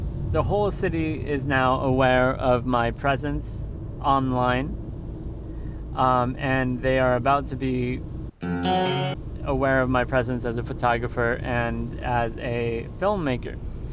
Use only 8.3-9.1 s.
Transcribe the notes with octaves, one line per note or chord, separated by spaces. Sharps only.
F2
F#3
C#3